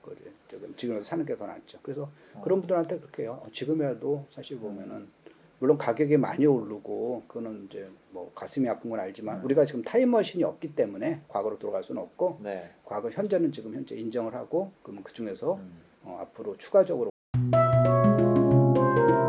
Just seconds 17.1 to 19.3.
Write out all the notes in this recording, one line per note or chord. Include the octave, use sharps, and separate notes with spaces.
B2
E5
B2
C#5
G#3
F4
C#4
C3
C5
A#4
E4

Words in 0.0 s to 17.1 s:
그 지금 지금 사는 게더 낫죠. 그래서 어. 그런 분들한테 그렇게 해요. 어, 지금이라도 사실 보면은 물론 가격이 많이 오르고 그거는 이제 뭐 가슴이 아픈 건 알지만 음. 우리가 지금 타임머신이 없기 때문에 과거로 돌아갈 수는 없고 네. 과거 현재는 지금 현재 인정을 하고 그러면 그 중에서 음. 어, 앞으로 추가적으로